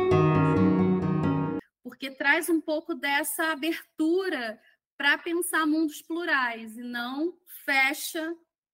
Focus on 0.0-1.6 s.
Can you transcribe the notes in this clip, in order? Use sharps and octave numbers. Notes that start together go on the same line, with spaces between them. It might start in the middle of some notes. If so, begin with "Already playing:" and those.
Already playing: F#4
D#3
C#4
F#3
F#4
D#3
C#4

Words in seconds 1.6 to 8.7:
porque traz um pouco dessa abertura para pensar mundos plurais e não fecha